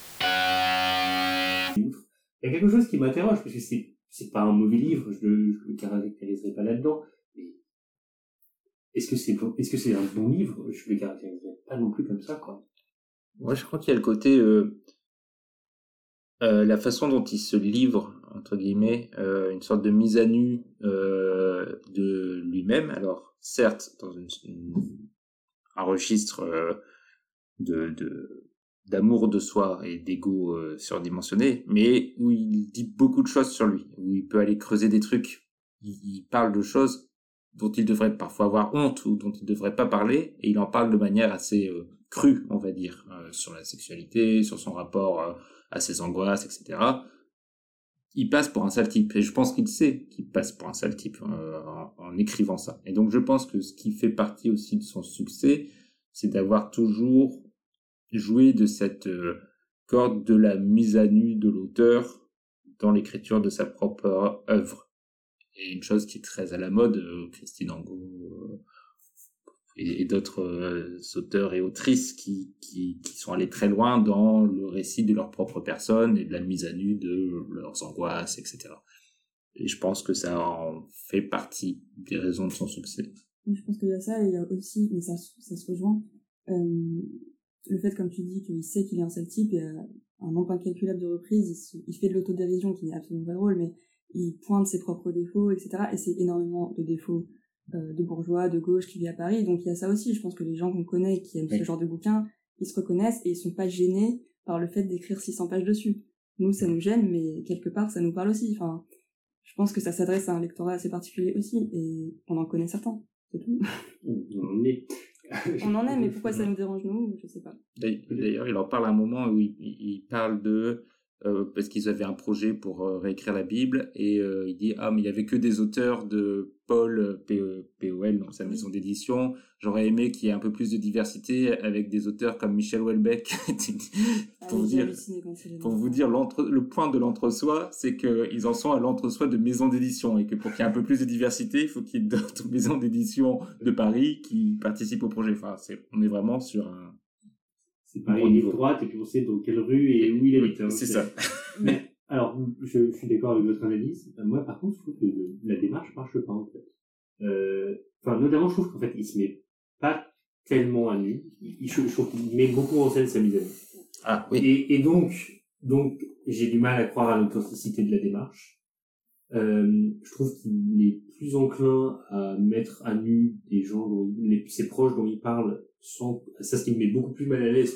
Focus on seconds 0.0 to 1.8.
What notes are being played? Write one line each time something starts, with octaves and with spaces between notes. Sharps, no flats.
C#4 F#5